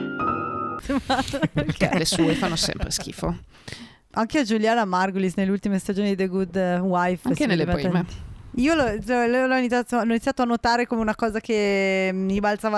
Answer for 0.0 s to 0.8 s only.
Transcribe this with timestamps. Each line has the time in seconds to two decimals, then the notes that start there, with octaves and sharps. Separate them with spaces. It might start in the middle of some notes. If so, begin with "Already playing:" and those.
Already playing: D3 G3 C4 F4 F6
0.19 D#6
0.27 E6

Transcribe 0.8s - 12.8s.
Kidman, Perché ok. le sue fanno sempre schifo. Anche a Giuliana Margulis nelle ultime stagioni di The Good eh, Wife. Anche nelle prime. Io l'ho, cioè, l'ho iniziato, l'ho iniziato a notare come una cosa che mi balzava